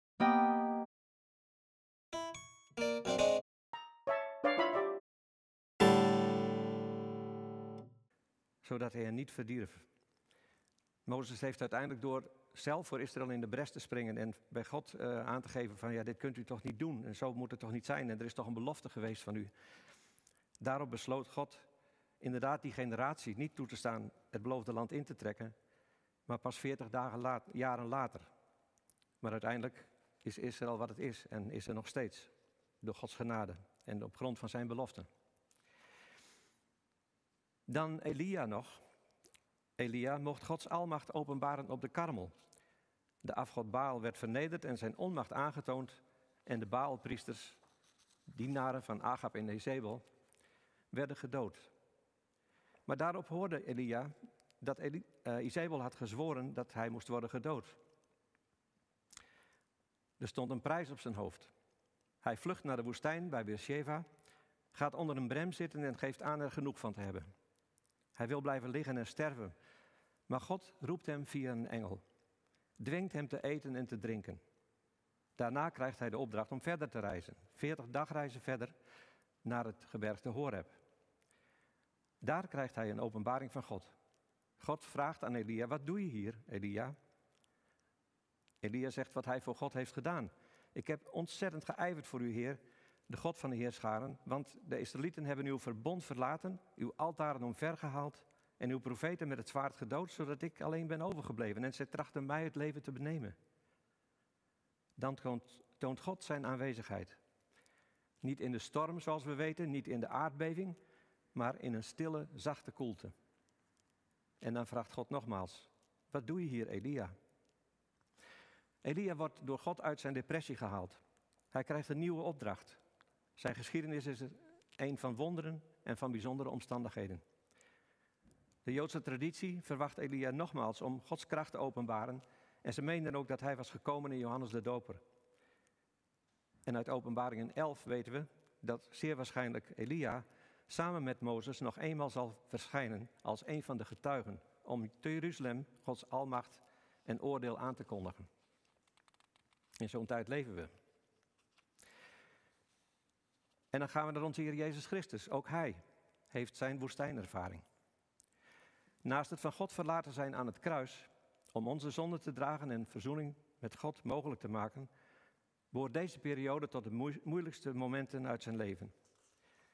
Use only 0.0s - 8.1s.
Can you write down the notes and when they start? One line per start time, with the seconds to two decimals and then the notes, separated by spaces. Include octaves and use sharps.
0.20 A#3 B3 G4 D#5 G5
2.13 E4
2.35 C#6
2.78 A#3 D5
3.05 F#2 C4 D4
3.19 G#3 C4 D4 C#6 D#6
3.73 A#5
4.07 C#5 E5 A5
4.44 D4 B4 C#5 D5 F5
4.57 E4 F4 C#5 E5 B5
4.73 G4 D5 E5
5.80 A2 D3 G3 A5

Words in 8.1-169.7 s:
zodat hij hen niet verdierf. Mozes heeft uiteindelijk door zelf voor Israël in de bres te springen en bij God uh, aan te geven van ja, dit kunt u toch niet doen en zo moet het toch niet zijn en er is toch een belofte geweest van u. Daarop besloot God inderdaad die generatie niet toe te staan het beloofde land in te trekken, maar pas 40 dagen laat, jaren later. Maar uiteindelijk is Israël wat het is en is er nog steeds door Gods genade en op grond van zijn beloften. Dan Elia nog. Elia mocht Gods almacht openbaren op de karmel. De afgod Baal werd vernederd en zijn onmacht aangetoond. En de Baalpriesters, dienaren van Agab en Ezebel, werden gedood. Maar daarop hoorde Elia dat Eli, Izebel had gezworen dat hij moest worden gedood. Er stond een prijs op zijn hoofd. Hij vlucht naar de woestijn bij Beersheba, gaat onder een brem zitten en geeft aan er genoeg van te hebben. Hij wil blijven liggen en sterven, maar God roept hem via een engel, dwingt hem te eten en te drinken. Daarna krijgt hij de opdracht om verder te reizen, 40 dagreizen verder naar het gebergte Horeb. Daar krijgt hij een openbaring van God. God vraagt aan Elia, wat doe je hier, Elia? Elia zegt wat hij voor God heeft gedaan. Ik heb ontzettend geijverd voor u, Heer, de God van de Heerscharen, want de Israëlieten hebben uw verbond verlaten, uw altaren omvergehaald en uw profeten met het zwaard gedood, zodat ik alleen ben overgebleven en zij trachten mij het leven te benemen. Dan toont, God zijn aanwezigheid. Niet in de storm, zoals we weten, niet in de aardbeving, maar in een stille, zachte koelte. En dan vraagt God nogmaals: Wat doe je hier, Elia? Elia wordt door God uit zijn depressie gehaald. Hij krijgt een nieuwe opdracht. Zijn geschiedenis is een van wonderen en van bijzondere omstandigheden. De Joodse traditie verwacht Elia nogmaals om Gods kracht te openbaren. En ze meenden ook dat hij was gekomen in Johannes de Doper. En uit Openbaringen 11 weten we dat zeer waarschijnlijk Elia samen met Mozes nog eenmaal zal verschijnen als een van de getuigen om te Jeruzalem Gods almacht en oordeel aan te kondigen. In zo'n tijd leven we. En dan gaan we naar onze Heer Jezus Christus. Ook Hij heeft zijn woestijnervaring. Naast het van God verlaten zijn aan het kruis, om onze zonde te dragen en verzoening met God mogelijk te maken, behoort deze periode tot de moeilijkste momenten uit zijn leven.